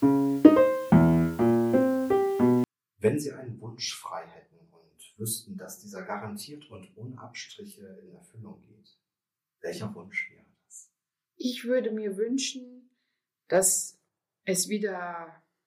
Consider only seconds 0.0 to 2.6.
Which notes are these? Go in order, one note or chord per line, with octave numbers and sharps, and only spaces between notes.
C#3
D#4
C5
E2
A#2
C4
G4
B2